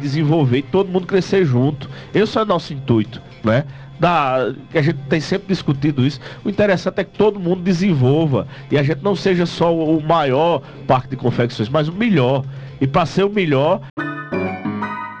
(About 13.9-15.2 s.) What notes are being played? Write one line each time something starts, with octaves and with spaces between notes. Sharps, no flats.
D3 E4 D#6 F#6 A6
G1 F#3 G3 C#4 D7
F#5 C#7
G#2
A#5 B5 D#6 F#6 A#6 B6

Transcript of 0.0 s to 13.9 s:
desenvolver e todo mundo crescer junto. Esse é o nosso intuito, né? Da, que a gente tem sempre discutido isso. O interessante é que todo mundo desenvolva e a gente não seja só o maior parque de confecções, mas o melhor. E para ser o melhor,